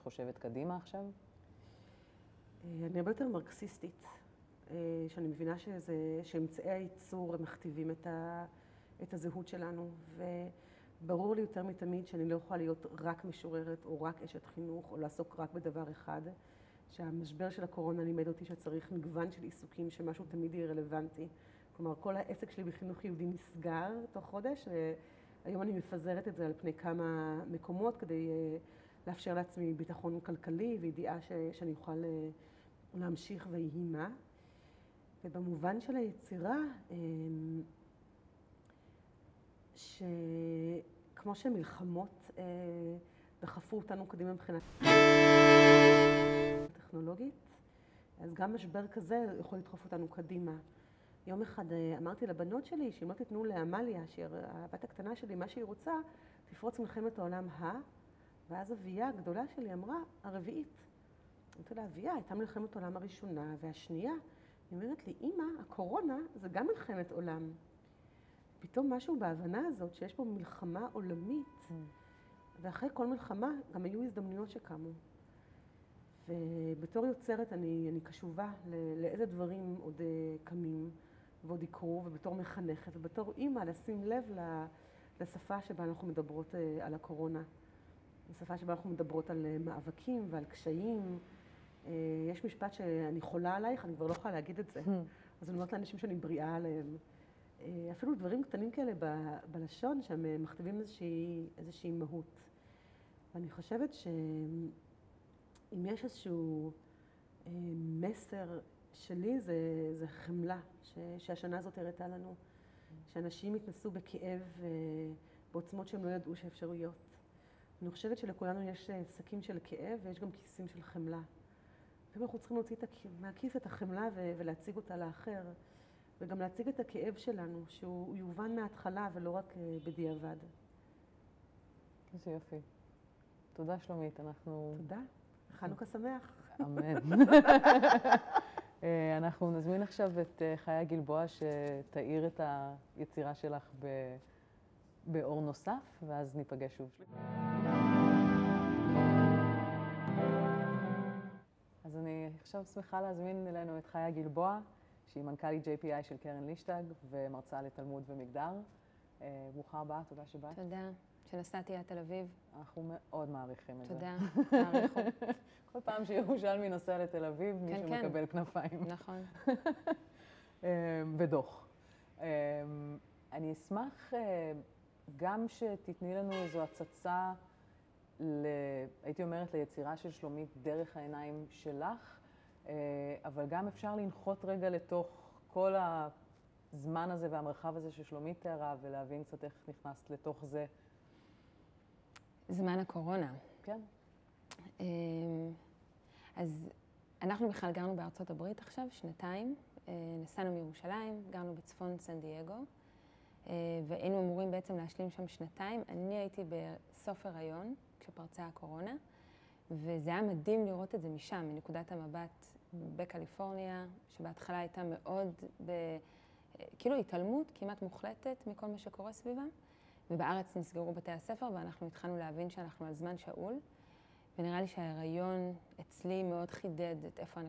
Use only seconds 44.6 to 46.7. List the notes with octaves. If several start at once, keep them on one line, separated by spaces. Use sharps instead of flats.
D3 E4 A4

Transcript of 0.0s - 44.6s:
חושבת קדימה עכשיו? אה, אני הרבה יותר מרקסיסטית, אה, שאני מבינה שזה, שאמצעי הייצור מכתיבים את, ה, את הזהות שלנו, וברור לי יותר מתמיד שאני לא יכולה להיות רק משוררת, או רק אשת חינוך, או לעסוק רק בדבר אחד. שהמשבר של הקורונה לימד אותי שצריך מגוון של עיסוקים, שמשהו תמיד יהיה רלוונטי. כלומר, כל העסק שלי בחינוך יהודי נסגר תוך חודש, והיום אני מפזרת את זה על פני כמה מקומות כדי אה, לאפשר לעצמי ביטחון כלכלי וידיעה ש, שאני אוכל אה, להמשיך ויהי מה. ובמובן של היצירה, אמ, שכמו שמלחמות אה, דחפו אותנו קדימה מבחינה